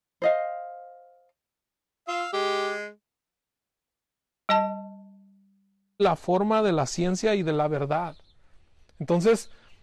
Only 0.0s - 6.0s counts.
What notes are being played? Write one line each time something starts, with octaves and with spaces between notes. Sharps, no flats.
C5 D#5 F5
F4 F5 E6
G#3 G4
G3 D#5 A5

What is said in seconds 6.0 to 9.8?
la forma de la ciencia y de la verdad. Entonces,